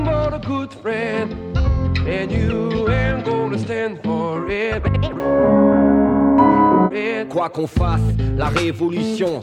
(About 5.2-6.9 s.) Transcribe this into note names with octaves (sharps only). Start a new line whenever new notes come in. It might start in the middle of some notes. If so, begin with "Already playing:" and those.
Already playing: C#2 C#5
C#3 G#3
C#2
C#3 G#3
G#2 B5
F#3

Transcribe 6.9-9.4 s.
Quoi qu'on fasse, la révolution